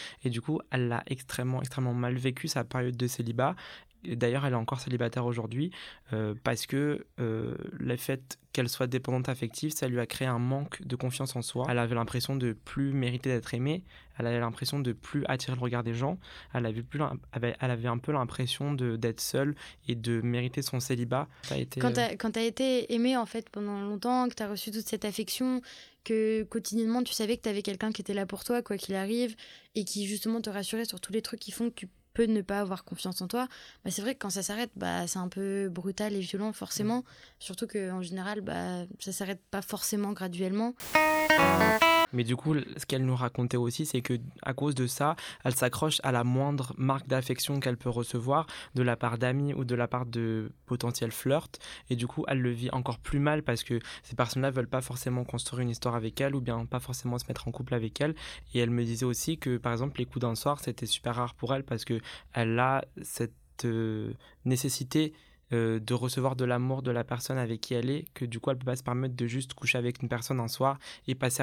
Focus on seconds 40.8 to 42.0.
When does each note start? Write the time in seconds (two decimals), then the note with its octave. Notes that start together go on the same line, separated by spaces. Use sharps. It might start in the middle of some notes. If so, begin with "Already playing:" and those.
40.95 D#4
41.30 D#4
41.38 F#2 E3 C#4
41.61 A3
41.82 E4